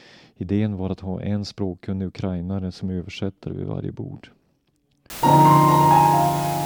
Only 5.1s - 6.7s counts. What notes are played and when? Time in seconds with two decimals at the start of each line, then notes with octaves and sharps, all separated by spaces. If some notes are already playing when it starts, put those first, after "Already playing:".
5.22 D3 F3 C4 D#4 A#5
5.45 C6
5.68 A#5
5.81 A#5
5.91 G#5
6.13 F5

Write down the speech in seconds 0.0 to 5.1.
Idén var att ha en språkkunnig ukrainare som översättare vid varje bord.